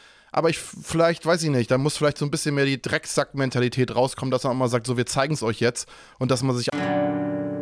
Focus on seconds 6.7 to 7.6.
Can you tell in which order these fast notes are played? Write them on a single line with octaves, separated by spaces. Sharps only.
D3 F#2 F#3 A#2 G3